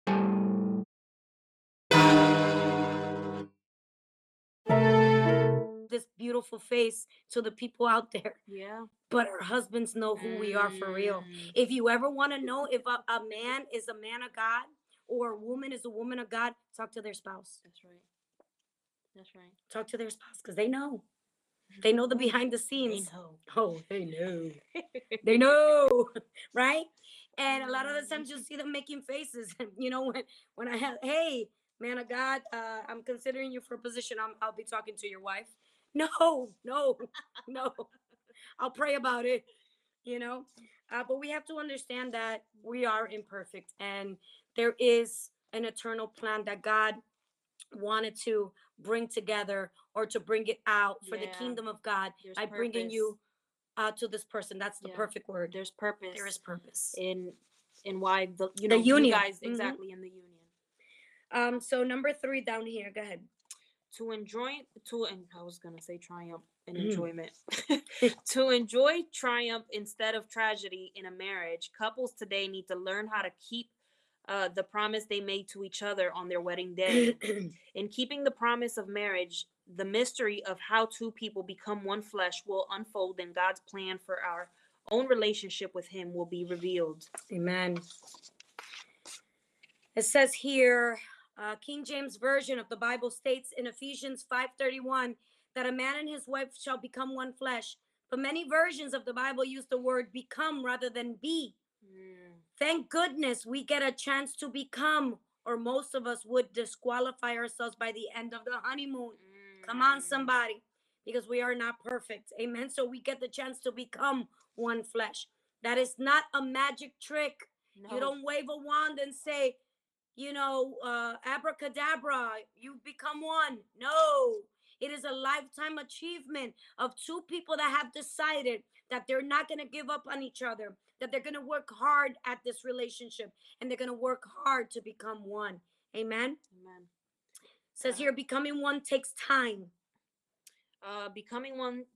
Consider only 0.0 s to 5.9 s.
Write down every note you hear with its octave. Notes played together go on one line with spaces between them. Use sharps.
A2 G3 A4 C5 G#5 A5
G2 D#3 B4
C3 A3 A4 A#4 E5 A#5
E4 A#4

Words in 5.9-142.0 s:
this beautiful face to the people out there, Yeah. but our husbands know who we are for real. Mm. If you ever want to know if a, a man is a man of God or a woman is a woman of God, talk to their spouse. That's right. That's right. Talk to their spouse because they know. They know the behind the scenes. know. Oh, they know. they know, right? And a lot of the times you'll see them making faces. And you know, when when I have, hey, man of God, uh, I'm considering you for a position. I'm, I'll be talking to your wife. No, no, no. I'll pray about it. You know, uh, but we have to understand that we are imperfect, and there is an eternal plan that God wanted to bring together or to bring it out for the Yeah. kingdom of God There's by bringing you uh, to this person. That's the Yeah. perfect word. There's purpose. There is purpose. in in why the you The know you union. guys Mhm. exactly in the union Um, so number three down here. Go ahead. to enjoy to and I was gonna say triumph and Mhm. enjoyment to enjoy triumph instead of tragedy in a marriage. Couples today need to learn how to keep uh, the promise they made to each other on their wedding day. in keeping the promise of marriage, the mystery of how two people become one flesh will unfold, and God's plan for our own relationship with Him will be revealed. Amen. It says here, uh, King James version of the Bible states in Ephesians 5:31 that a man and his wife shall become one flesh. But many versions of the Bible use the word become rather than be. Thank goodness we get a chance to become, or most of us would disqualify ourselves by the end of the honeymoon. Come on, Mm. somebody, because we are not perfect. Amen. So we get the chance to become one flesh. That is not a magic trick. No. You don't wave a wand and say, you know, uh, abracadabra, you become one. No, it is a lifetime achievement of two people that have decided that they're not going to give up on each other, that they're going to work hard at this relationship, and they're going to work hard to become one. Amen. Amen. Says here, becoming one takes time. Uh, becoming one